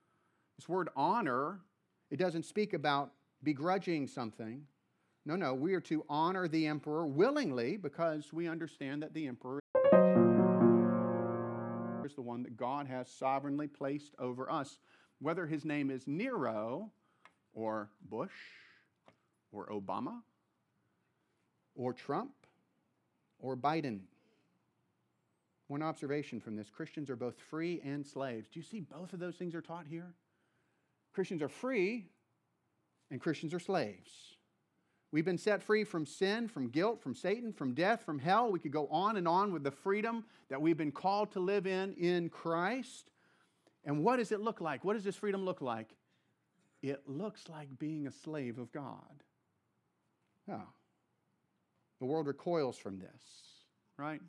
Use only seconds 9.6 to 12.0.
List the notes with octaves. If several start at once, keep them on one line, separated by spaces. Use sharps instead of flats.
C5
C#5
F#3 C5 D#5
A#2
F#3
A#2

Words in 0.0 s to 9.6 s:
This word honor, it doesn't speak about begrudging something. No, no, we are to honor the emperor willingly because we understand that the emperor